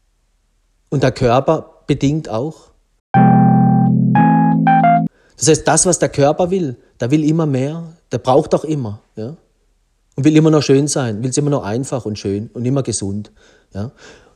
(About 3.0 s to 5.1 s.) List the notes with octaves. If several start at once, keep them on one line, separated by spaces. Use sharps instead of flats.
C3 F3 G#3 B3 G5
E3 A3 C4 G#5
G5
F5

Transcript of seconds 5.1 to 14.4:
Das heißt, das, was der Körper will, der will immer mehr, der braucht auch immer. Ja? Und will immer noch schön sein, will es immer noch einfach und schön und immer gesund. Ja?